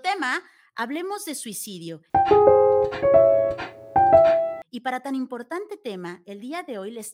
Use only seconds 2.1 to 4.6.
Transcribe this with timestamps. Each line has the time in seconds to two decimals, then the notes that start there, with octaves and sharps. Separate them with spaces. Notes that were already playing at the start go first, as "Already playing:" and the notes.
2.14 G5
2.31 G#4
2.47 C5
3.02 C#5
3.14 E5
3.96 G5
4.13 E5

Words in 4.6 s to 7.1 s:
y para tan importante tema, el día de hoy les